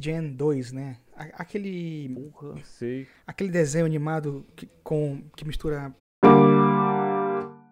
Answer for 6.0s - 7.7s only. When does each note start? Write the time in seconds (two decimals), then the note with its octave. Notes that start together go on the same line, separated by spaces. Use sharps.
6.23 D3 G3 A#3 D6